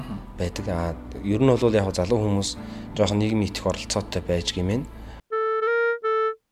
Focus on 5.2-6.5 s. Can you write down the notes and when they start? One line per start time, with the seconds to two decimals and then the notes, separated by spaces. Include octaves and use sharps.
5.32 A4
5.61 A4
5.67 A#4
6.04 A4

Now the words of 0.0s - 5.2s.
байдаг. Аа ер нь бол яг залуу хүмүүс жоохон нийгмийн итвэх оролцоотой байж гэмээр